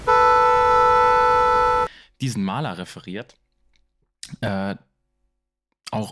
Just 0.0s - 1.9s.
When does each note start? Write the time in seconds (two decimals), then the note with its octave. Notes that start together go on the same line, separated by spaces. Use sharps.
0.07 A4 B4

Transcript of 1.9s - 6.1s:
diesen Maler referiert. Äh, auch